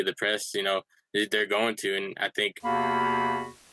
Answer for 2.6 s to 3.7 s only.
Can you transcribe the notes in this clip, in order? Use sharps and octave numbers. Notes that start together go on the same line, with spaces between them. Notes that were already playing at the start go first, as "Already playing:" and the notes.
E2 C3 A#3 F#4 F5 B5